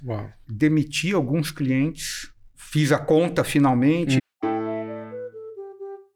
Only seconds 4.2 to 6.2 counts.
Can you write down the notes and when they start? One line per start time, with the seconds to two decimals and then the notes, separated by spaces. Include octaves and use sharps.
4.42 A2 A3 E4 A4 G5
4.66 E5
4.88 D5
5.11 B4
5.33 A4
5.56 G4
5.79 G4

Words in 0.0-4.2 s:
Uau. demiti alguns clientes, fiz a conta finalmente,